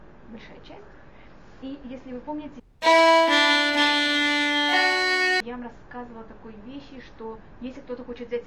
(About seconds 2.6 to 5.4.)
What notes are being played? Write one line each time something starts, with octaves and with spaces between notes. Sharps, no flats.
E4
D4
D4
F#4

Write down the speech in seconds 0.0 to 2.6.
большая часть. И если вы помните,